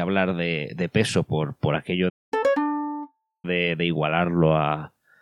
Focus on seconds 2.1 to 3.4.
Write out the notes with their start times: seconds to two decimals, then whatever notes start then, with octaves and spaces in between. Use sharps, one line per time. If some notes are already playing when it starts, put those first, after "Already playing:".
2.33 A4
2.45 C#5
2.56 D4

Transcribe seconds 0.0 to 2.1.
hablar de, peso por, por aquello